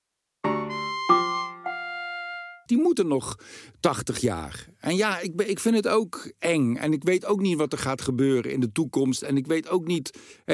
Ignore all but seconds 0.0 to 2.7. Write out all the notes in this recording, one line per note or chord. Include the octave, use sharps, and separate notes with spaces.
D2 D4 G4 A#5 C#6
C6
F3 G5 D6
F5 F#5